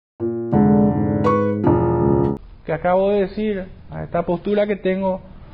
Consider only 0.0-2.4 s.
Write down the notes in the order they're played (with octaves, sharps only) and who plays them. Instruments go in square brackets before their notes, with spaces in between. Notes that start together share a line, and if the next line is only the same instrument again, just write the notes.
[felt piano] A#2
[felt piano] F1 D3 [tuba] G#3
[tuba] G#2
[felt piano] B4 C#6
E1 F3
[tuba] C#2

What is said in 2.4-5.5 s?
que acabo de decir, a esta postura que tengo